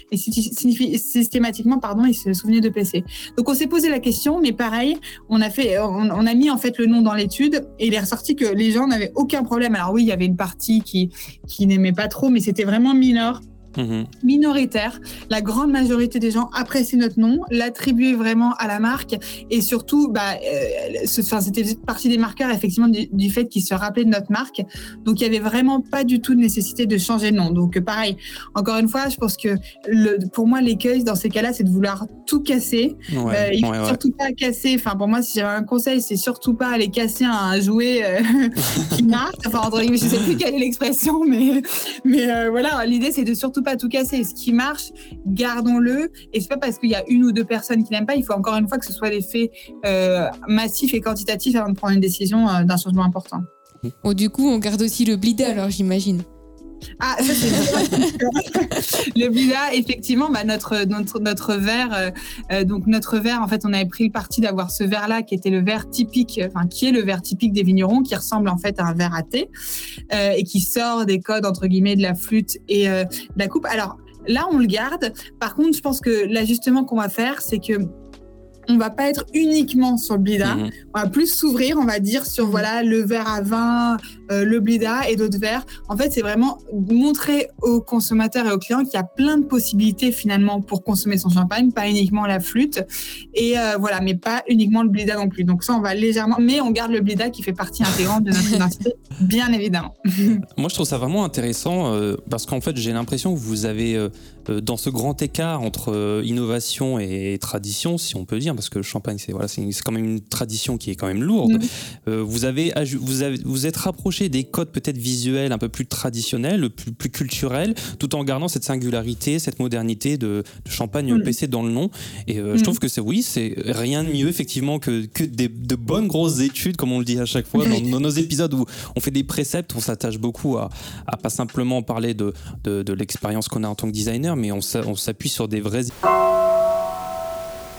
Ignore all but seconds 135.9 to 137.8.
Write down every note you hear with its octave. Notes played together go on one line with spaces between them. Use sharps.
F#3 E5 C6